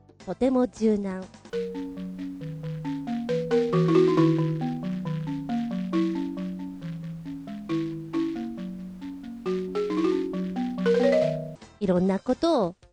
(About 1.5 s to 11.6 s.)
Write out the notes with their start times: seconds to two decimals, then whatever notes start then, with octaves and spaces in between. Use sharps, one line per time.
1.53 F#3 A#4
1.75 C#4
1.97 F#3
2.19 C#4
2.41 D#3
2.63 D#3
2.85 C#4
3.07 A#3
3.29 E3 B4
3.51 B3 A#4
3.73 E3 F#4
3.88 E4
3.95 B3 F#4
4.08 D#4
4.17 D#3 E4
4.38 D#3
4.61 B3
4.83 F#3
5.05 D#3
5.27 C#4
5.49 A#3
5.71 F#3
5.93 F#3 E4
6.15 C#4
6.37 F#3
6.59 C#4
6.82 E3
7.03 E3
7.26 C#4
7.47 G#3
7.69 D#3 E4
7.92 D#3
8.13 C#4 E4
8.36 A#3
8.58 F#3
8.79 F#3
9.01 C#4
9.23 A#3
9.46 F#3 F#4
9.68 C#4
9.75 G#4
9.90 F#3 D#4
9.97 E4
10.04 F#4
10.12 C#4
10.34 F#3
10.56 B3
10.78 F#3
10.86 A#4
10.94 B4
11.00 B3 C#5
11.12 D#5
11.22 D#3 E5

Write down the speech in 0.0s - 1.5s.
とても柔軟。